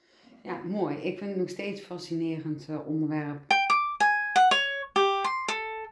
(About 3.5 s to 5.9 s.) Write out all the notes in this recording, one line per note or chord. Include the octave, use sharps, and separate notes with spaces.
G5
D6
G#5
F#5
C#5
G4
C6
A4